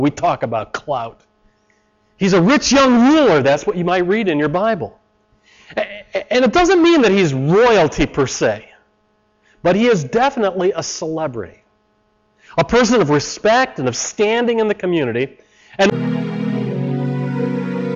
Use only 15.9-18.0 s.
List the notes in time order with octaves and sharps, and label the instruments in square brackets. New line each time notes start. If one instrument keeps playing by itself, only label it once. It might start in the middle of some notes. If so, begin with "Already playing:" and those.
Already playing: [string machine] C3 E3 G#3 B3 A#4
C#3 F#3 B3
B4
A#4
A#4